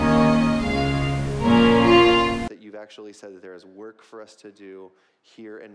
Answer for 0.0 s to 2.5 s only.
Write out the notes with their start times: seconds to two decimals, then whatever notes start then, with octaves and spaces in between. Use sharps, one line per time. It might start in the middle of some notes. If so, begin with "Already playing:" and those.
Already playing: D#2 D#3 A#3 C#4 D#5
0.59 C#2 C#3 G#3 F5
1.41 A#2 F3 A#3 C#4 A#4
1.82 F4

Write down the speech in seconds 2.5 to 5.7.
that you've actually said that there is work for us to do here and